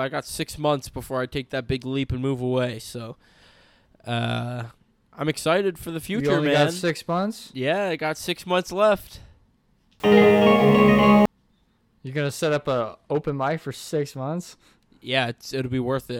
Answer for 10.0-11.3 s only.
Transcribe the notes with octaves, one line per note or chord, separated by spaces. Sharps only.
G#2 D#4
A#4
G#4
G#2
A#3 C#5
C#2
C#5
C#2
D#5
G#3 C#5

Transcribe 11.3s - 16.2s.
You're gonna set up a open mic for six months. Yeah, it's, it'll be worth it.